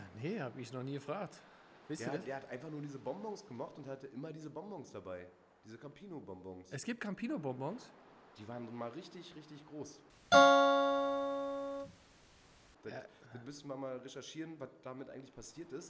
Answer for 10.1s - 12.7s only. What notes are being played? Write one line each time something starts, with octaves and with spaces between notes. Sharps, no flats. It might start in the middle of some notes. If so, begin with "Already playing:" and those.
C#4 F5